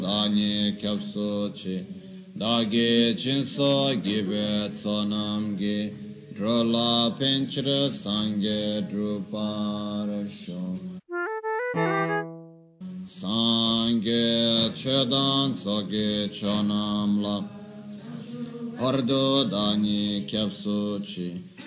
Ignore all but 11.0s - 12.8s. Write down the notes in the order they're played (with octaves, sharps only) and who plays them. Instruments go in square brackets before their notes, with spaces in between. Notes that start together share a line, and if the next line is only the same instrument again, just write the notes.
[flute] F4
A4
A4
B4
[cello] E3 [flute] A4
[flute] F#4
G4
G#4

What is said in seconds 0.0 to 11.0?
Dani Kyapso Chi Dage Chinso Gibe Tsonam Gi Drola Pinchra Sangye Druparasho